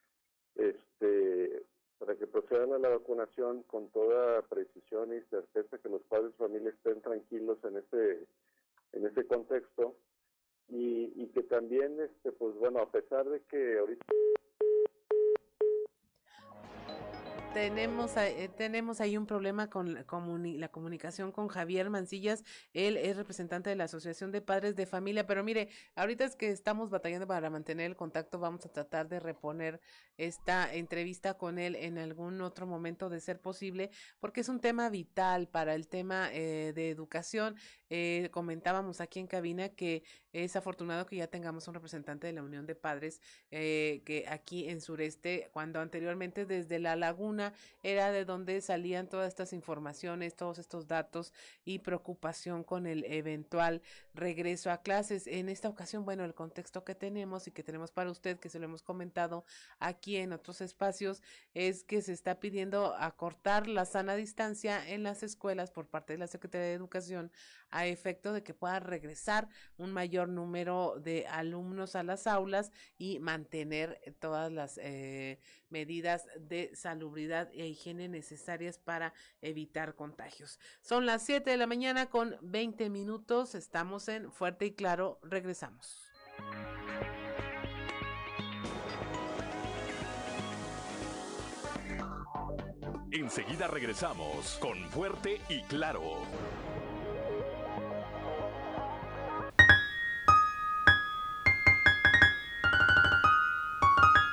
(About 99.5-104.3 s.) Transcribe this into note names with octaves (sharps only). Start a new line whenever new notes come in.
A#6
G#6
D#6
G#6
C7
C7
G#6
G#6
A#6
G#6
F6
F#6
F6
F#6
F6
F#6
F6
D#6
C#6
F6
D#6
G#6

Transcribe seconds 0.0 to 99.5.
este para que procedan a la vacunación con toda precisión y certeza que los padres de familia estén tranquilos en ese en ese contexto. Y, y que también este pues bueno a pesar de que ahorita tenemos, eh, tenemos ahí un problema con la, comuni la, comunicación con Javier Mancillas. Él es representante de la Asociación de Padres de Familia, pero mire, ahorita es que estamos batallando para mantener el contacto, vamos a tratar de reponer esta entrevista con él en algún otro momento de ser posible, porque es un tema vital para el tema eh, de educación. Eh, comentábamos aquí en cabina que es afortunado que ya tengamos un representante de la Unión de Padres eh, que aquí en Sureste, cuando anteriormente desde la laguna era de donde salían todas estas informaciones, todos estos datos y preocupación con el eventual regreso a clases. En esta ocasión, bueno, el contexto que tenemos y que tenemos para usted, que se lo hemos comentado aquí en otros espacios, es que se está pidiendo acortar la sana distancia en las escuelas por parte de la Secretaría de Educación efecto de que pueda regresar un mayor número de alumnos a las aulas y mantener todas las eh, medidas de salubridad e higiene necesarias para evitar contagios. Son las 7 de la mañana con 20 minutos. Estamos en Fuerte y Claro. Regresamos. Enseguida regresamos con Fuerte y Claro.